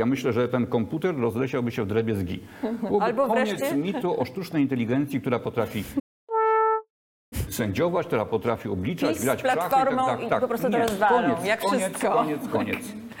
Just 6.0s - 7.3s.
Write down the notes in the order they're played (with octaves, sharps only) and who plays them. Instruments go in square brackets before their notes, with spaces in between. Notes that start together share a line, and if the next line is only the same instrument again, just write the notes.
[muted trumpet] A4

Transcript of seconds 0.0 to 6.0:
Ja myślę, że ten komputer rozleciałby się w drebiezgi. Byłoby Albo koniec wreszcie- mitu o sztucznej inteligencji, która potrafi